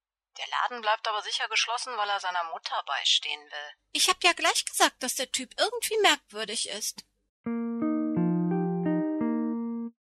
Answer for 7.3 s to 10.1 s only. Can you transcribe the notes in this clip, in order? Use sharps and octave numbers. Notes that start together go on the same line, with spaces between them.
A#3
D#4
F3
G4
D#4
A#3